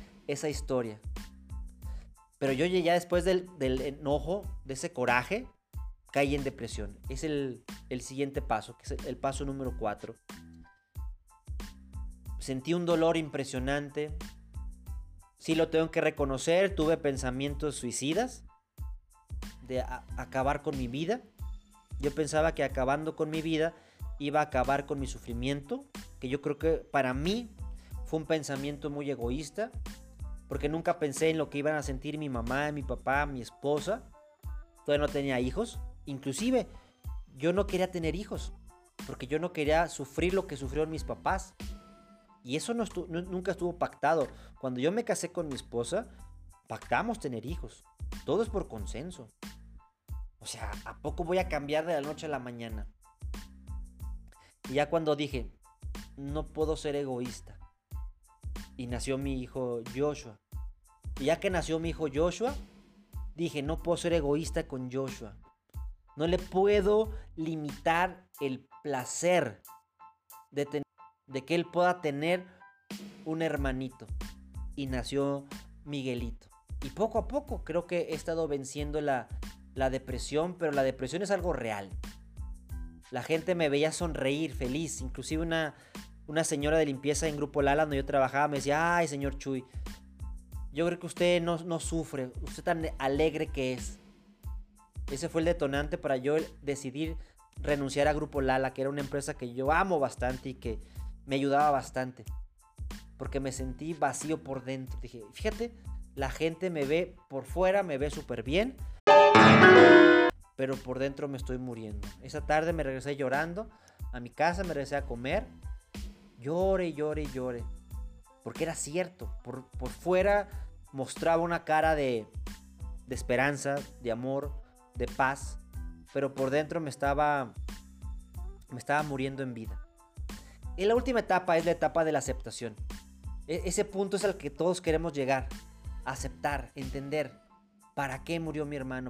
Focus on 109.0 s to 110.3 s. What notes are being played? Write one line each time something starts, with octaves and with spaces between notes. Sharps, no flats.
G#4 D5 G5 A5
G1 A2
A1 F#4 G#4 F#6 G#6
D#4 F4 B4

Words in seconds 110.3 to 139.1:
pero por dentro me estoy muriendo. Esa tarde me regresé llorando a mi casa, me regresé a comer Llore, llore, llore. Porque era cierto. Por, fuera mostraba una cara de, de esperanza, de amor, de paz. Pero por dentro me estaba, me estaba muriendo en vida. Y la última etapa es la etapa de la aceptación. E, ese punto es al que todos queremos llegar. Aceptar, entender. ¿Para qué murió mi hermano?